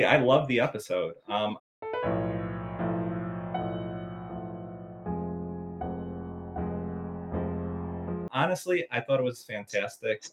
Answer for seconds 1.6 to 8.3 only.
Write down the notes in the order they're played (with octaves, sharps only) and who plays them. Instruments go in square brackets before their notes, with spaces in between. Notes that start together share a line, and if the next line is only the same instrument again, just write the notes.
[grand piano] A4
B4
B1 A2 F3 C#5
B1 A2 F3
B1 A2 F3 F#5
B1 A2 F3
F1 F2 F3 G#3 G#5
F1 F2 F3 G#3 F#5
F1 F2 F3 G#3 F#5
F1 F2 F3 G#3
F3 G#3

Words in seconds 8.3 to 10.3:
honestly, I thought it was fantastic.